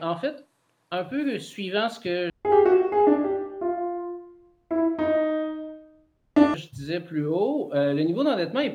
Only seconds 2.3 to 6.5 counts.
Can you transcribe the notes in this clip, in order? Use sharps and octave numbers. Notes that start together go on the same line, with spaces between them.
G#4
G4
F#4
G#4
D4
G4
F4
E4
D#4
D4